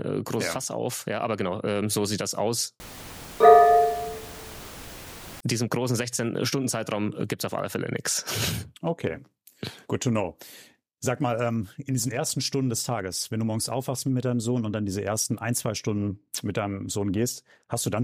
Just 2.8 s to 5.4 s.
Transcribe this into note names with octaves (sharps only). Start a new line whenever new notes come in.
G#4 A4 D#5 F5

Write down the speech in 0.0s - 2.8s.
äh, großes Ja. Fass auf. Ja, aber genau, ähm, so sieht das aus.